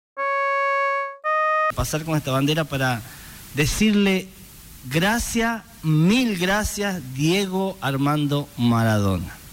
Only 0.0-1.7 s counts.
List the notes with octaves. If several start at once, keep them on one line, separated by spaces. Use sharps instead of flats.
C#5
D#5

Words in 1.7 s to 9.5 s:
pasar con esta bandera para decirle gracias, mil gracias, Diego Armando Maradona.